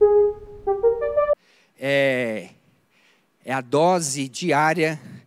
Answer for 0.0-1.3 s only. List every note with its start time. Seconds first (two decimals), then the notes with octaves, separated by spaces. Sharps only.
0.01 G#4
0.67 G4
0.83 A#4
1.01 D5
1.16 D5